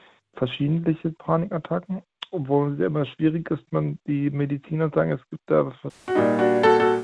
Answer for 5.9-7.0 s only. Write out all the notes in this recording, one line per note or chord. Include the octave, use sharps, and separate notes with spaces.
F#4
A#2 G3 D#4
D4 F#4
F#4 A4
F#4 A4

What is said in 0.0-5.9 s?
verschiedene Panikattacken, obwohl es immer schwierig ist, man die Mediziner sagen, es gibt da